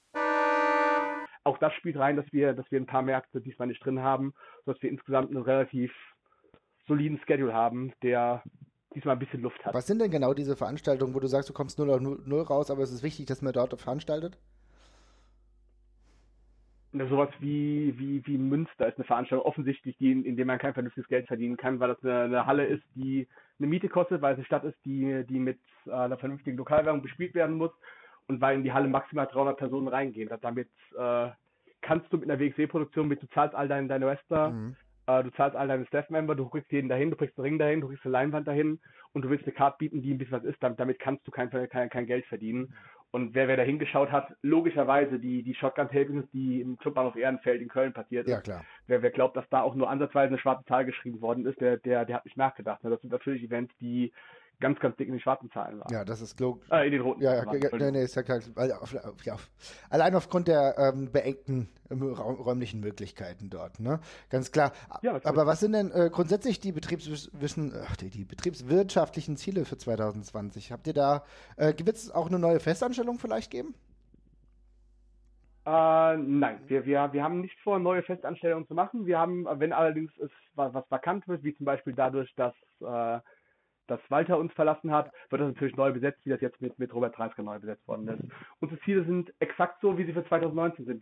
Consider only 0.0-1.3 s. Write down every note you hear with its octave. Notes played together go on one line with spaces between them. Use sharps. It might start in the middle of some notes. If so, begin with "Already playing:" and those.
D4 D#4 B4 D5